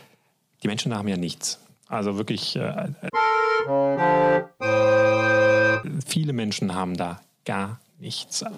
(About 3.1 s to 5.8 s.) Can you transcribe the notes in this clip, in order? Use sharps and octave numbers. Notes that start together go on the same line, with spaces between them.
A4 A#4 C6
C#3
D3 F3 G4
A2 C5 G5 D#6